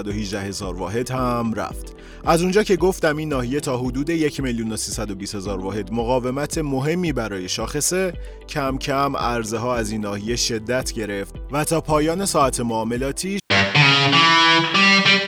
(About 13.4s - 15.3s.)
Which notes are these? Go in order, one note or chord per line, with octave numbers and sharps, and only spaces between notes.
G2
D3
C#3
E3
G3
G3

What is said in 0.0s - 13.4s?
هزار واحد هم رفت. از اونجا که گفتم این ناحیه تا حدود یک میلیون و واحد مقاومت مهمی برای شاخصه کم کم عرضه ها از این ناحیه شدت گرفت و تا پایان ساعت معاملاتی